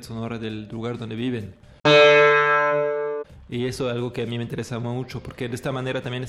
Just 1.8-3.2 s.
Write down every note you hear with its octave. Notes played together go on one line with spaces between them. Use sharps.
D3